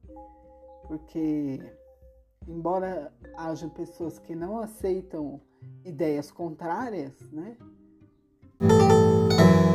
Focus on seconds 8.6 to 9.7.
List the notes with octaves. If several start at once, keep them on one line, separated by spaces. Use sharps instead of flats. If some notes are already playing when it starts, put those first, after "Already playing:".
Already playing: A1 G2 E3
A4
G4
A4
F#5
F#2 E3 E5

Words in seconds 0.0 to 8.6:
Porque embora haja pessoas que não aceitam ideias contrárias, né?